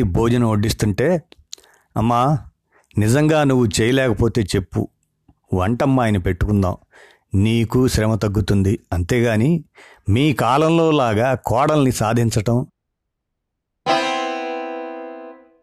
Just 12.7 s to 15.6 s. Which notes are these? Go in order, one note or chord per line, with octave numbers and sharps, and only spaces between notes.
B3 C4 E4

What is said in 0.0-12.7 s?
భోజనం వడ్డిస్తుంటే అమ్మా నిజంగా నువ్వు చేయలేకపోతే చెప్పు. వంటమ్మాయిని పెట్టుకుందాం. నీకు శ్రమ తగ్గుతుంది. అంతేగాని మీ కాలంలో లాగా కోడల్ని సాధించటం